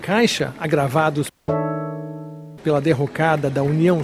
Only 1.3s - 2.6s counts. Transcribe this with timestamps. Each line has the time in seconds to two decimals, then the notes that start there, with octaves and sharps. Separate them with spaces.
1.48 D#3 D4 A4 C#5 E5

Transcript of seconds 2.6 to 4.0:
pela derrocada da União